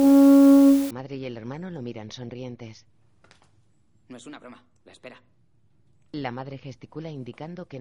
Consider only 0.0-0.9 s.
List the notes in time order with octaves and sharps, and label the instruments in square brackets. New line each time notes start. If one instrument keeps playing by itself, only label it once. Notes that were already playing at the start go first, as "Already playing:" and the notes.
Already playing: [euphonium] C#4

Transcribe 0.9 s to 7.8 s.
madre y el hermano lo miran sonrientes. No es una broma. La espera. La madre gesticula indicando que